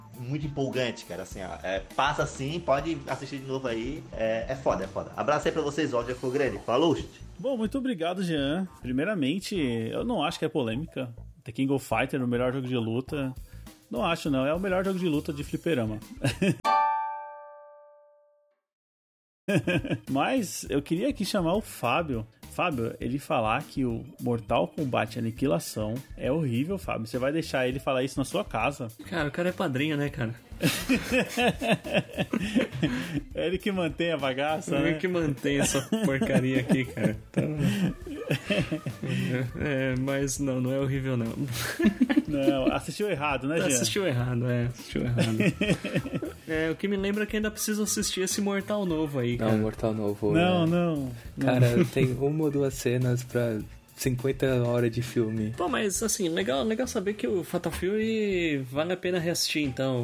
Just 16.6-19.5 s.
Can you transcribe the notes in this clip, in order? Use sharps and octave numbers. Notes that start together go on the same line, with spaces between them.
D5 G5 A5 D6